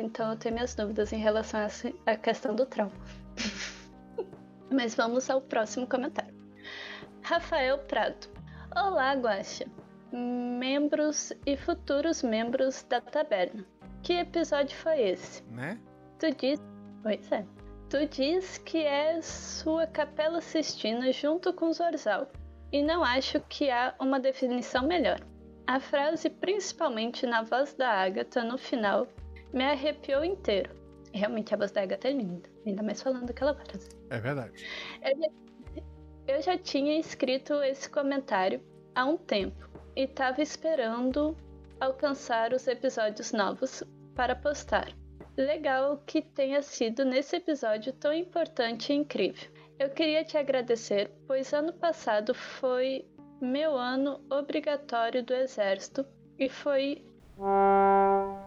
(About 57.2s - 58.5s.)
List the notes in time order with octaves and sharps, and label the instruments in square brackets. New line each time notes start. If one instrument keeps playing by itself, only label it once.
[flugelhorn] G3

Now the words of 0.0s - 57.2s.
Então eu tenho minhas dúvidas em relação à questão do trauma. Mas vamos ao próximo comentário. Rafael Prado. Olá, Guaxa. Membros e futuros membros da taberna. Que episódio foi esse? Né? Tu diz. Pois é. Tu diz que é sua capela Sistina junto com Zorzal. E não acho que há uma definição melhor. A frase, principalmente na voz da Agatha no final, me arrepiou inteiro. Realmente a voz da Agatha é linda, ainda mais falando aquela frase. É verdade. Eu já, eu já tinha escrito esse comentário há um tempo e estava esperando alcançar os episódios novos para postar. Legal que tenha sido nesse episódio tão importante e incrível. Eu queria te agradecer, pois ano passado foi meu ano obrigatório do Exército e foi